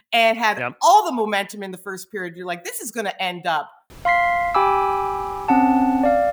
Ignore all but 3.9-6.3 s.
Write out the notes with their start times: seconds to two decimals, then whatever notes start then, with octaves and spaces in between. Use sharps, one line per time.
4.05 F5 C6 B6 C7
4.55 G4 G5 G#5 B5 D6 E6
5.48 C4 C#4 F#5 A5
6.03 D5 F5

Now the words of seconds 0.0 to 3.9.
and had yep. all the momentum in the first period. You're like, this is going to end up